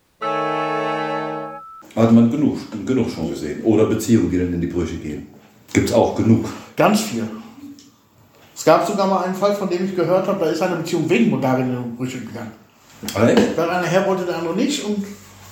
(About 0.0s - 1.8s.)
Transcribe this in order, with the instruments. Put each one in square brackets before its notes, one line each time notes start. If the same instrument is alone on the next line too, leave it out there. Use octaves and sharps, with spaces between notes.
[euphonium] D#3 [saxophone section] A3 [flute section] C#5 G#5 [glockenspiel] E6